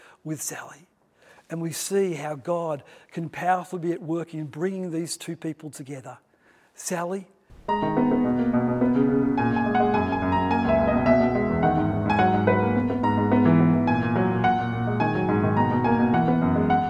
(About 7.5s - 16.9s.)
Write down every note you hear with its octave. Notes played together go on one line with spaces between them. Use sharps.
G#3 A#5
D#3
B3
B3
B2
A#3
B2
B2
B3
C#3
C#3
C#3
A#2 G#5
A#2 G#5
G#3
F#5
G#3
F#2 G#5
F#2 G#5
F#2
F#2 A#5
A#3 G#5
C#2 E5
C#2
D#5
B2
B2 E5
B2
G#3
E2
D#3 F#5
G#2
G#2
G#2 G#5
F#3 F#5
G#2
F#3 B4
A#3
B3
B3
G#2 A#5
G#2
B3
E3
B3
E3
A#2 G#5
A#2
F#3
A#2
A#2 F#5
A#2
A#2
G#3
D#3 G#5
F#3
G#2
D#3
B2 A#5
B2
A#3 G#5
B2
E3 F#5
B3
F#2
G#3
F#5